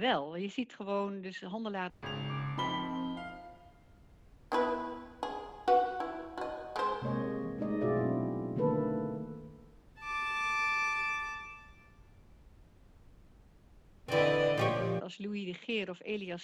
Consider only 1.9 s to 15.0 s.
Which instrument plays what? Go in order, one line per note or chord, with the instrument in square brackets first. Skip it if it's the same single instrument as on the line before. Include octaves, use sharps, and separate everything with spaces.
[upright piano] G#1 F7 [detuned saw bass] C#3
[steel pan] D6
[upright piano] F3 G7 [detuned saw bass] C4 [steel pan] D#4 B5
[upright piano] F5
[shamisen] B3 E4 B4
G#4
F#4 B4 F#5
E4
F#4 D#5
G#3 C5
[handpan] C3 G#3 A#3 G4 C#5 D#5
E3
G#3 A3 D#4 D5 D#5
B2 F4 F#4 G#4 D5 E5
F#3 C4 D4 E4
D3 D#3 A3 A#3 A4 B4
[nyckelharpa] A5 D6
[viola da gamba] D3 D5 D#5 [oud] E3 C4
[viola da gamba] A#2 [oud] F3 G4 C#5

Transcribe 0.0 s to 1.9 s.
wel. Je ziet gewoon dus handelaren